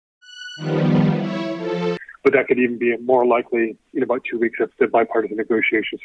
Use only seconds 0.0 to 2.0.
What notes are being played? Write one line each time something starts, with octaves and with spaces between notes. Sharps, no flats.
F#6
D#3 F3 G3 B3
E4 C#5
F3 A4